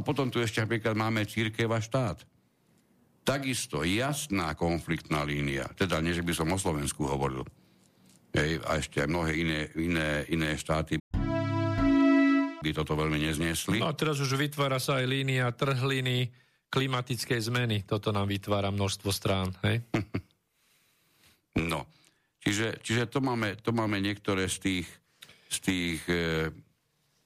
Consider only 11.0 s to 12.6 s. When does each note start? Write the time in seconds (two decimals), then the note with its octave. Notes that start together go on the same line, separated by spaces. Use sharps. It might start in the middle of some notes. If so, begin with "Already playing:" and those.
11.14 G#2 C#3 E4
11.78 C#4 E5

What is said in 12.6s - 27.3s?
by toto veľmi nezniesli. No a teraz už vytvára sa aj línia trhliny klimatickej zmeny. Toto nám vytvára množstvo strán. Hej? No, čiže, čiže to, máme, to máme niektoré z tých, z tých e,